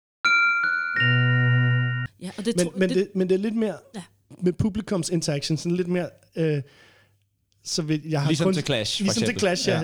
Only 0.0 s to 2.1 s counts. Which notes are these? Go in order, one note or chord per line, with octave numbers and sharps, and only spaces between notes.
F6 D7
F#6
B2 A#6 F7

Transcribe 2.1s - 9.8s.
ja og det, Men, tro- men, det, men det er lidt mere Ja. med publikums interaction, sådan lidt mere... Øh, så vil, jeg har Ligesom kun, til Clash, Ligesom til eksempel. Clash, ja. Ja, ja.